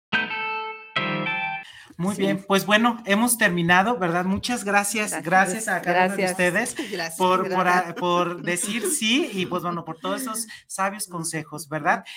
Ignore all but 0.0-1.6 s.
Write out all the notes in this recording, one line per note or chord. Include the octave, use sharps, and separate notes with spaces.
A3 B3 D#4 G6
A4
D#3 F3 G3 C5 E5
G5 A5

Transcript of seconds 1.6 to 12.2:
Muy Sí. bien, pues bueno, hemos terminado, ¿verdad? Muchas gracias, gracias, Gracias, a cada uno de ustedes Gracias. por, por, gracias. por decir sí y pues bueno, por todos esos sabios consejos, ¿verdad?